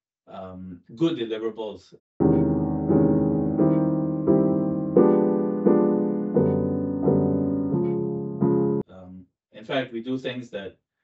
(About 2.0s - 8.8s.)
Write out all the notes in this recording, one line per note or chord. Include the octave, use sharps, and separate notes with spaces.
E2 C3 D#3 G#3 C#4
E2 C3 D#3 G#3 C#4
D#3 G3 C4 E4 G4
D#3 G3 C4 E4 G4
F3 G#3 B3 D4 G4
F3 G#3 B3 D4 G4
F#2 D3 G3 B3
F#2 D3 G3 B3
C#3 F3 G#3
C#3 F3 G#3